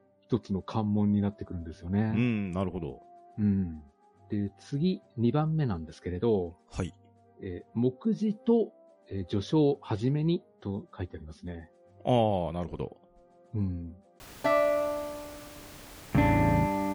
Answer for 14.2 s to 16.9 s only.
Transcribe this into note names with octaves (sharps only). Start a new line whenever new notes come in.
D4 E5
A1 E2 G2 C#3 D4